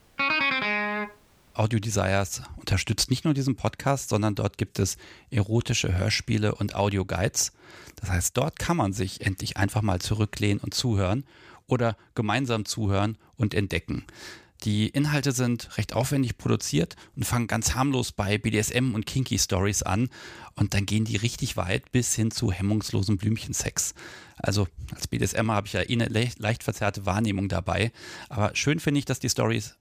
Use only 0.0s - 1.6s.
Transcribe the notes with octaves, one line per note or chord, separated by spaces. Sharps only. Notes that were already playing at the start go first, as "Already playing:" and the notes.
C#4
D#4
C#4
C4
G#3